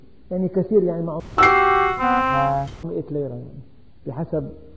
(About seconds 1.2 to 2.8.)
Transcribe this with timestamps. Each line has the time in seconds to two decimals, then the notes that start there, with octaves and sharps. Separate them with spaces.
1.38 F#4 G4 E6 C7
1.99 B3 C4
2.26 C#3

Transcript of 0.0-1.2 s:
يعني كثير يعني معه